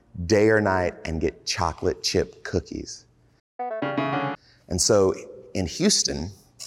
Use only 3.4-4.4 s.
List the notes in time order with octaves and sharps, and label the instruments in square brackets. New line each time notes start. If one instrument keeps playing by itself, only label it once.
[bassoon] B3
A3
[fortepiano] C#3 [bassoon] G3
[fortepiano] C#3 [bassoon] A3
[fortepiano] D3 [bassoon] C#4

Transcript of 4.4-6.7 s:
And so in Houston,